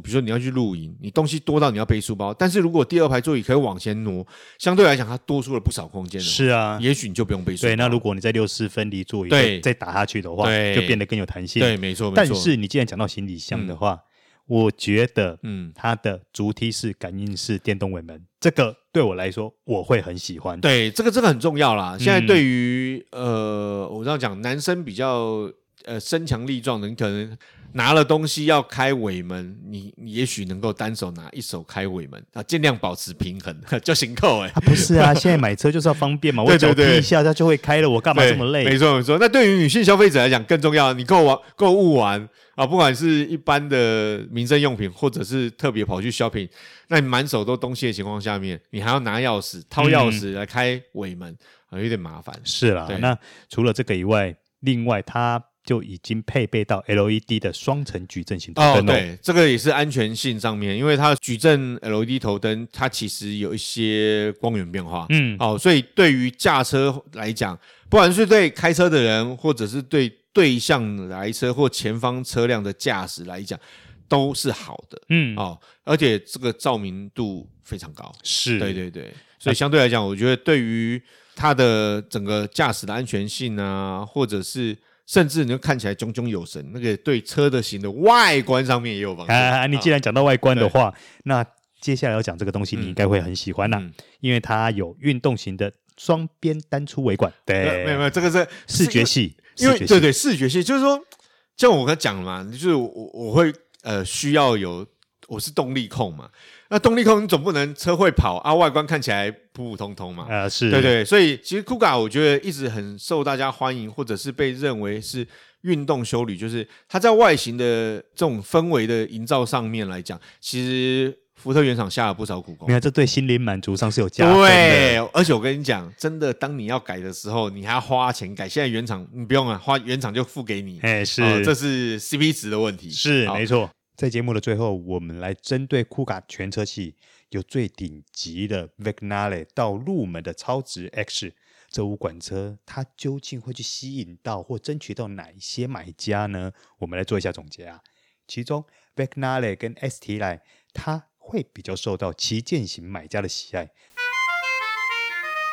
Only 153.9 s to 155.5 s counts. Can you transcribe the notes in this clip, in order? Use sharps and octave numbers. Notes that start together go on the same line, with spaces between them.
B4
C6
F5
C5
A4
C6
A#4
F4
D#5
D#5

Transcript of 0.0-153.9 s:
比如说你要去露营，你东西多到你要背书包，但是如果第二排座椅可以往前挪，相对来讲它多出了不少空间。是啊，也许你就不用背书包。对，那如果你在六四分离座椅，对，再打下去的话，对，就变得更有弹性。对，没错，没错。但是你既然讲到行李箱的话，嗯、我觉得，嗯，它的足梯式感应式电动尾门，嗯、这个对我来说我会很喜欢。对，这个这个很重要啦。现在对于、嗯、呃，我这样讲，男生比较呃身强力壮的，你可能。拿了东西要开尾门，你你也许能够单手拿，一手开尾门啊，尽量保持平衡 就行扣哎。不是啊， 现在买车就是要方便嘛，我脚踢一下它就会开了，我干嘛这么累？没错没错。那对于女性消费者来讲更重要，你购完购物完啊，不管是一般的民生用品，或者是特别跑去 shopping，那你满手都东西的情况下面，你还要拿钥匙掏钥匙来开尾门啊，有点麻烦。是啦，那除了这个以外，另外它。就已经配备到 LED 的双层矩阵型头灯。哦，对，这个也是安全性上面，因为它矩阵 LED 头灯，它其实有一些光源变化。嗯，好，所以对于驾车来讲，不管是对开车的人，或者是对对向来车或前方车辆的驾驶来讲，都是好的。嗯，哦，而且这个照明度非常高。是，对对对，所以相对来讲，我觉得对于它的整个驾驶的安全性啊，或者是甚至你就看起来炯炯有神，那个对车的型的外观上面也有帮助。啊，你既然讲到外观的话，那接下来要讲这个东西，你应该会很喜欢呐，因为它有运动型的双边单出尾管。对，没有没有，这个是视觉系，因为对对视觉系，就是说，像我刚才讲了嘛，就是我我会呃需要有。我是动力控嘛，那动力控你总不能车会跑啊，外观看起来普普通通嘛。啊，是对对，所以其实 Kuga 我觉得一直很受大家欢迎，或者是被认为是 运动修旅，就是它在外形的这种氛围的营造上面来讲，其实福特原厂下了不少苦功。没有，这对心灵满足上是有加分的。对，而且我跟你讲，真的，当你要改的时候，你还要花钱改。现在原厂你不用啊，花原厂就付给你。哎，是、哦，这是 CP 值的问题。是，没错。在节目的最后，我们来针对酷卡全车系 由最顶级的 Vignale 到入门的超值 X 这五款车，它究竟会去吸引到或争取到哪一些买家呢？我们来做一下总结啊。其中 Vignale 跟 ST Line 它会比较受到旗舰型买家的喜爱，